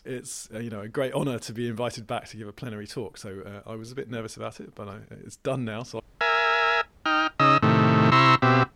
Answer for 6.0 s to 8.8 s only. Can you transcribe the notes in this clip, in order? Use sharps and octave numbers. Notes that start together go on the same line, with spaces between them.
A#4 E5 G#5
D#4 G5 F6
C#3 D#4 D#5 E6
A2 C3 D#3 A3
C3 E4 A#5 C6 C#6 E6
B2 C4 G4 E5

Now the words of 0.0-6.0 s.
It's uh, you know a great honour to be invited back to give a plenary talk. So uh, I was a bit nervous about it, but I, it's done now, so